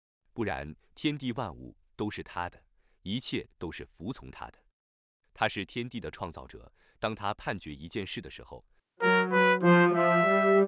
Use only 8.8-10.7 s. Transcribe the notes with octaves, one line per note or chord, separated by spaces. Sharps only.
F#3 A#4
B4
F3 C5
F3 E5
G3